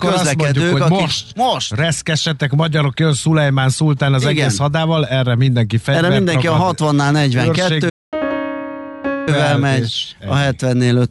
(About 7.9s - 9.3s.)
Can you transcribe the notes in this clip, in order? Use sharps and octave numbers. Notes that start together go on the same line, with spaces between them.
D#4
C#4
D#4
C#4